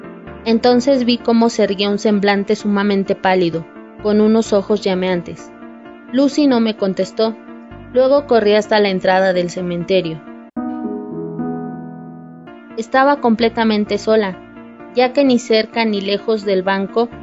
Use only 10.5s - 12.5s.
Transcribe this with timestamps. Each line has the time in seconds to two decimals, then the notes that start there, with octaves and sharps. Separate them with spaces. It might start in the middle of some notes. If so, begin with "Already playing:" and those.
10.56 B3 D#4
10.84 G#3 B3
11.11 E3 G#3
11.39 G#3 B3